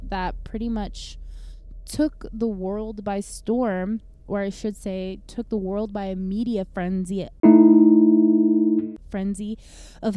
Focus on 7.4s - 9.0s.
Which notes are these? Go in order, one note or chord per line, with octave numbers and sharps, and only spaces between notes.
A3 D#4 E4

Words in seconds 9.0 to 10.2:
frenzy of